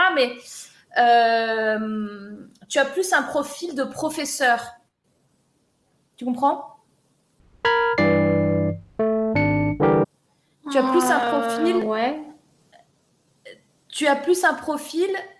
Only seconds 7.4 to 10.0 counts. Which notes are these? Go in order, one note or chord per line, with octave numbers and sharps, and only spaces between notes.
A#4 A#5 B5 F6 G#6
G2 E3 D5 C7
A3
G#1 D4 C#7
D3 E3 G3 G4 A#4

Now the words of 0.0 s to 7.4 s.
Mais euh, tu as plus un profil de professeur. Tu comprends?